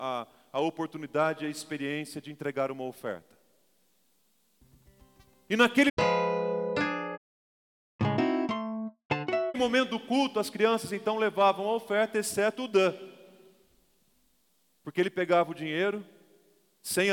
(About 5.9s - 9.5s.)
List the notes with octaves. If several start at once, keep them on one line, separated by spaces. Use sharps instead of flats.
F3 G#3 B4
D4 G#4
A2 C#3 G#3
C4 D#4 E4 F#4
A3 C6
D3 C5 A5
F#4 E5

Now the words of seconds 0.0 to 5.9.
a, a oportunidade e a experiência de entregar uma oferta. E naquele